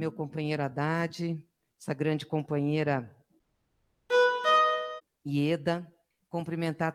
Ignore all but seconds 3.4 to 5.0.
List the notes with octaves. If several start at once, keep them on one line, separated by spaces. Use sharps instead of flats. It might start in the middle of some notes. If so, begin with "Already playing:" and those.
B4
D#5